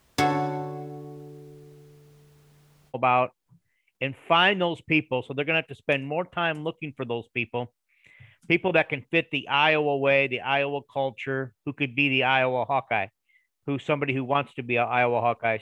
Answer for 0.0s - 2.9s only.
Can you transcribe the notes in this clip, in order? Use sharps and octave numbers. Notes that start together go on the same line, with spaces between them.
D3 F#4 A4 C#5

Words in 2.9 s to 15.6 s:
about and find those people. So they're going to have to spend more time looking for those people, people that can fit the Iowa way, the Iowa culture, who could be the Iowa Hawkeye, who's somebody who wants to be an Iowa Hawkeye.